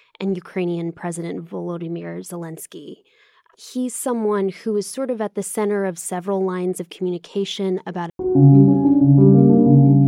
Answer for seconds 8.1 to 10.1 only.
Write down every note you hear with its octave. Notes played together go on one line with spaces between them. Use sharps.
F#4
C#3
G3
C#4
D4
C#3
G3
A#3
D4
C#3
G3